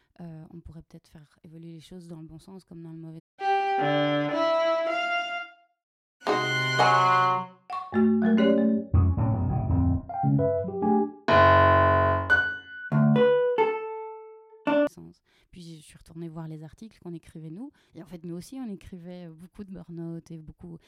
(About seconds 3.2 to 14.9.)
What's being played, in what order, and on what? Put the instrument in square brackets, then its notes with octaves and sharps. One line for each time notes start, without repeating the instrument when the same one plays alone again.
[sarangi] G4
D3
E4
F5
[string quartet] C3 C6 F#6 [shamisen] G#3 D#4 F#4
[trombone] F#3 [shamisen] D#5 F#5 G#5
[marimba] F#5 C#6
G2 A3 F#4
F#3 G#3 A3 A#4
C#4 G4 C#5 D5
A3
[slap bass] F2 G#3 C#4
A2 C3 C4 C#4
E1 F#2 F#3 B3
F#1 A2 C3
D1 F2 C4
[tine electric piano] F5 G5
C#3 G#3 C#4
G2 B4 E5
F#3 G4
A3 D4 G4 G#4 G#5
[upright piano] F#1
F#6
[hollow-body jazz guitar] D2
B4
A4
D4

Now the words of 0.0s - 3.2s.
on pourrait peut-être faire évoluer les choses dans le bon sens comme dans le mauvais